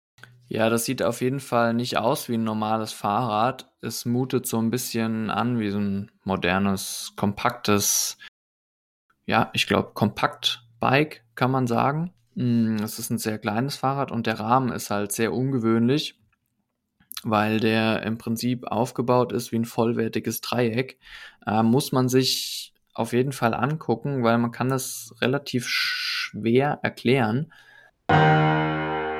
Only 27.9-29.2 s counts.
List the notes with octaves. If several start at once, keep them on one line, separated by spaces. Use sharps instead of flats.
D#2 D#3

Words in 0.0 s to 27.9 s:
Ja, das sieht auf jeden Fall nicht aus wie ein normales Fahrrad. Es mutet so ein bisschen an wie so ein modernes, kompaktes, ja, ich glaube, Kompakt-Bike, kann man sagen. Mm, Es ist ein sehr kleines Fahrrad und der Rahmen ist halt sehr ungewöhnlich, weil der im Prinzip aufgebaut ist wie ein vollwertiges Dreieck. Äh, muss man sich auf jeden Fall angucken, weil man kann das relativ schwer erklären.